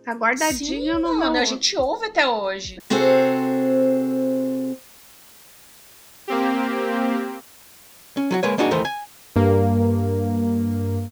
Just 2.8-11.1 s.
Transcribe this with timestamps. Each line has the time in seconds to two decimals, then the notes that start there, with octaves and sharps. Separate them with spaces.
2.90 C3 C4 F#4 G#4 A4 C5
6.28 A#3 C4 G4
8.17 C#4
8.31 F#3 F4 F#4
8.43 G#3 A#3 B4 C#5
8.58 A#3 D4 D#4 F#4 G#4
8.71 D#2 E3 A3 A#4 C5
8.85 G#5
9.36 G2 A#3